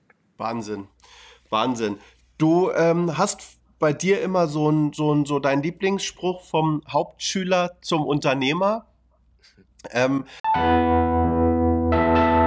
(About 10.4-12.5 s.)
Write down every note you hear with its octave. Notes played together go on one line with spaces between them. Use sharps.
A5
E2 E3 F#5 B5
E2 E3
E2 E3 E5 A5
E5 A5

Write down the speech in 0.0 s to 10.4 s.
Wahnsinn. Wahnsinn. Du ähm, hast bei dir immer so, ein, so, ein, so dein Lieblingsspruch vom Hauptschüler zum Unternehmer. Ähm,